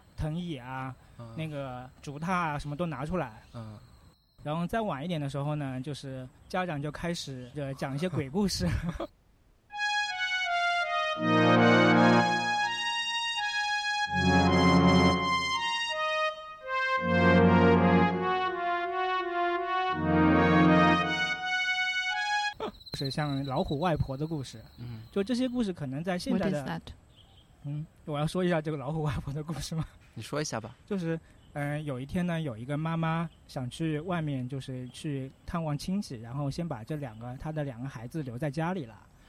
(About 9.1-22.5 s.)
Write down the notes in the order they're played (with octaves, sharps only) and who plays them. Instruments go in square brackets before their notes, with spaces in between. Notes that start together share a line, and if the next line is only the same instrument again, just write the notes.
[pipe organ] G#5
F#5
F5
D#5
A#2 F3 A#3 D#4 D#5
F#5
G#5
A#5
G#5
F2 C#3 F#3 G#5
C6
C6
C6
A#5
D#5
C5
F#2 F3 A#3 C5
A#4
G#4
F#4
F4
F#4
F4
F#4
F2 D#3 A#3 D#4
C#5
D#5
F#5
F#5
G#5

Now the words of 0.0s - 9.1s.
藤椅啊、那个竹榻啊什么都拿出来，嗯。然后再晚一点的时候呢，就是家长就开始就讲一些鬼故事，